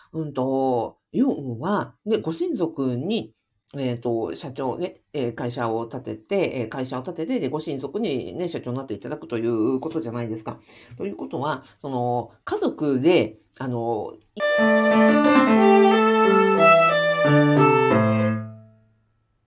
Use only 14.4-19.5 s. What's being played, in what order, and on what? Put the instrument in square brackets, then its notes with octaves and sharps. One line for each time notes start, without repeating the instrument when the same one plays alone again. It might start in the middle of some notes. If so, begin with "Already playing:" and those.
Already playing: [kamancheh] D5
[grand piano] A3
A3
D4
[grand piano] D4 [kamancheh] C5
[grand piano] C4
A3
[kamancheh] G4
A4
[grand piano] G3
[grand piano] E3 [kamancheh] E5
[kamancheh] D5
[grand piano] D3
[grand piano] C3 [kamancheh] A4
[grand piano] A2 [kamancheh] C5